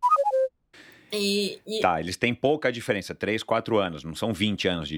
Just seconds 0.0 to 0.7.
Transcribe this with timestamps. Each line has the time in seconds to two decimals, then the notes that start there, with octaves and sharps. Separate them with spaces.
0.03 B5
0.10 D#6
0.17 C#5
0.25 G#5
0.32 C5